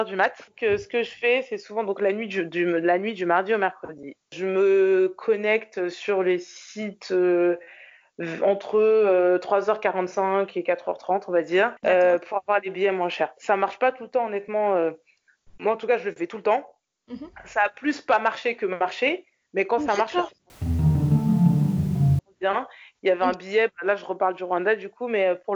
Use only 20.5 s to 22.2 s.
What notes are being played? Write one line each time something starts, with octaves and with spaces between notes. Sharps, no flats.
E2
D#3
D3
A3
F3
D3
G3
F2
C#3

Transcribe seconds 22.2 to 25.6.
bien. Il y avait un billet, bah, là je reparle du Rwanda du coup, mais pour